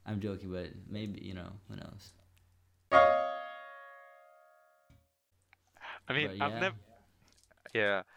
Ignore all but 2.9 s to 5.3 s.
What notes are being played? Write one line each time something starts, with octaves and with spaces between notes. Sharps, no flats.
C#5 D#5 F5 C#6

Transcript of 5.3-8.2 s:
I mean, But I've yeah. never. Yeah.